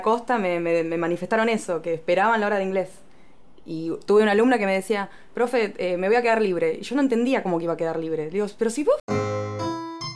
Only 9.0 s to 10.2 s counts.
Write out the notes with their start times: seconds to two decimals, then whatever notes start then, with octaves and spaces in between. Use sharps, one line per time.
9.08 G#2 C4
9.59 E4
10.01 C6